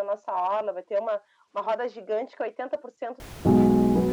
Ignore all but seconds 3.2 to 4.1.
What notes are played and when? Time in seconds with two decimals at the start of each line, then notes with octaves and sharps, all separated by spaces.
3.45 B1 B2 G#3
3.95 F#3 B3